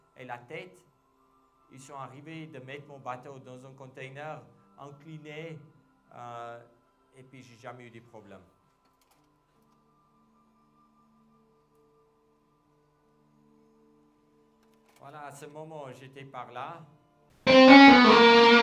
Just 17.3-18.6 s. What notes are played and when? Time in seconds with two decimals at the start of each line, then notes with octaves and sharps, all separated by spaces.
17.47 C4
17.68 C#4
17.88 B3
18.04 A3
18.09 A#3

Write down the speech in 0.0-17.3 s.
et la tête, ils sont arrivés de mettre mon bateau dans un container incliné euh, et puis j'ai jamais eu de problème. Voilà, à ce moment, j'étais par là.